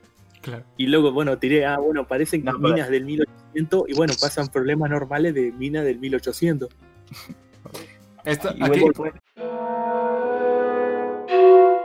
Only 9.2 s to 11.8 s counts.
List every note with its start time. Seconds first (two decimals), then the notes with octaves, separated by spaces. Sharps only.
9.38 E3 A3 A#3 B4
10.20 F2 G#2 B3
11.29 F4 F#4 B4 F5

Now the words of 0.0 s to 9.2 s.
Claro. Y luego, bueno, tiré, ah, bueno, parecen No, pero- minas del 1800 y bueno, pasan problemas normales de minas del 1800. Esto, Y aquí,